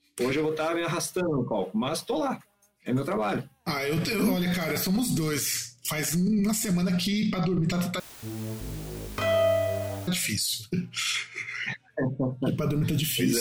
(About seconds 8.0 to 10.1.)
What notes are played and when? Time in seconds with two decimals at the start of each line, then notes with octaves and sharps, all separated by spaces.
8.23 A2
8.60 G#1
9.18 G2 D#5 E5